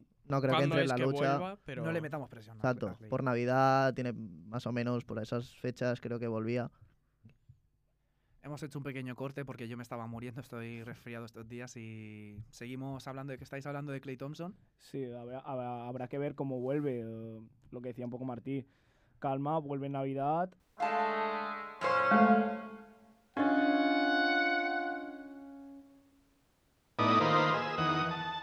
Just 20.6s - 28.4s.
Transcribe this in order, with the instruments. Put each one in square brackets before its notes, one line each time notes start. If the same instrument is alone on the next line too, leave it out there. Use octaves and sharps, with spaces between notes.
[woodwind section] D3 G#3 A3 [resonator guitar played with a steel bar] F5 A5
[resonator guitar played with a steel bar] F#2 A#2 C5 [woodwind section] C#4
[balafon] G#3 [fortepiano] A3 F5
[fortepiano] C#4 [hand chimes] D4 D#5 A6 [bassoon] F4 [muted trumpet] F#5
[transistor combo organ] A2 B3 D#4 E4 D5 D#6
D#3 A#3 F4 B4 C5 D#5
G#4 E6
E2 D#3 F#5 D#6
A5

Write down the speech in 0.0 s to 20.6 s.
No creo que cuándo entre en la lucha. vuelva, pero No le metamos presión. no, Exacto, por Navidad tiene más o menos por esas fechas creo que volvía. Hemos hecho un pequeño corte porque yo me estaba muriendo, estoy resfriado estos días y seguimos hablando de que estáis hablando de Clay Thompson. Sí, habrá, habrá- habrá que ver cómo vuelve. eh, lo que decía un poco Martí. Calma, vuelve Navidad.